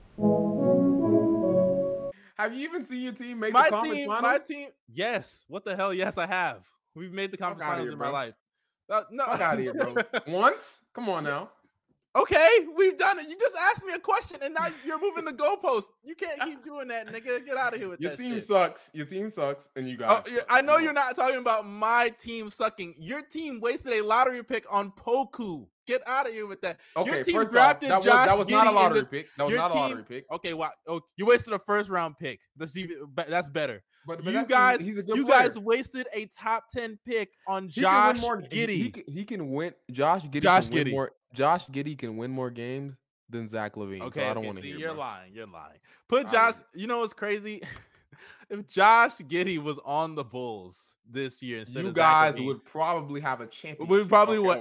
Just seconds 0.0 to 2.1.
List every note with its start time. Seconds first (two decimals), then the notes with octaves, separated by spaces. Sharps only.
0.18 A2 E3 G#3
0.59 B2 F#3 C#4
1.00 A2 G#3 E4
1.41 C#3 F#3 C#5